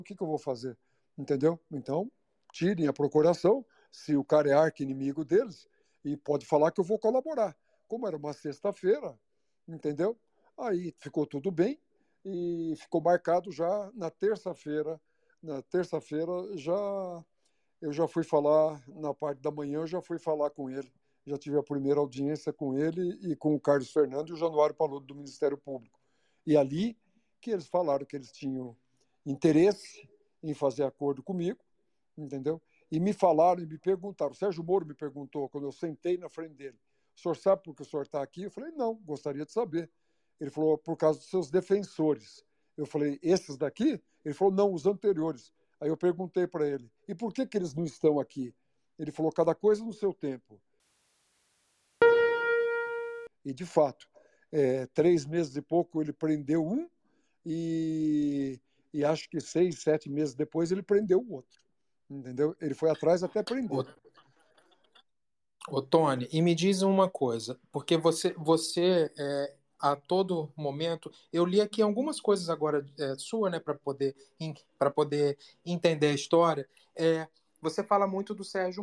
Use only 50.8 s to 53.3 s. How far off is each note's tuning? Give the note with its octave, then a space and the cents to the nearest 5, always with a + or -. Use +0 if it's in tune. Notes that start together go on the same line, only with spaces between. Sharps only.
A#4 +5